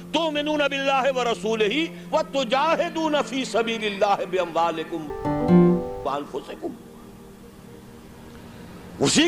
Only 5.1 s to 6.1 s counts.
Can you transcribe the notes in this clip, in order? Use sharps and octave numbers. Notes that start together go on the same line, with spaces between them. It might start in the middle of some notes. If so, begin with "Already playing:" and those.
Already playing: G4 A4
D3 D4
B3
F3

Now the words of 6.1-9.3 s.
وَأَنفُسِكُمْ اسی